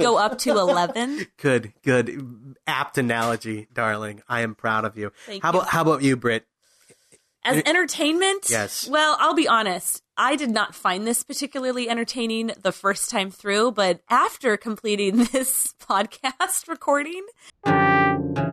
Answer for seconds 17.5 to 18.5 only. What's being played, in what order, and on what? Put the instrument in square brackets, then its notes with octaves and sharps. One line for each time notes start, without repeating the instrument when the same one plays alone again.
[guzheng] F#2 D3 F3 [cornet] G4
[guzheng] C#3 E3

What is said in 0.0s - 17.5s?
he go up to 11? Good, good, apt analogy, darling. I am proud of you. Thank how you. about how about you, Britt? As entertainment? Yes. Well, I'll be honest. I did not find this particularly entertaining the first time through, but after completing this podcast recording,